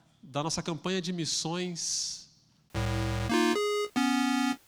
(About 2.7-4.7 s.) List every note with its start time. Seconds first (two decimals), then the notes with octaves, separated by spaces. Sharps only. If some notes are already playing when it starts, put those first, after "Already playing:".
2.75 C2 A2
3.29 A#3 D#4 F4
3.56 G#4
3.96 B3 C#4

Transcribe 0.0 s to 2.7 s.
da nossa campanha de missões